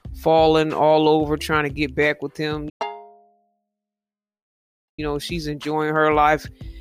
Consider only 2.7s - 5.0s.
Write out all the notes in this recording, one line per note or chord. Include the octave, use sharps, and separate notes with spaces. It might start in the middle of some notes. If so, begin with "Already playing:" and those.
G#3 F5 A#5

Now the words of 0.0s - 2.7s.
falling all over trying to get back with him.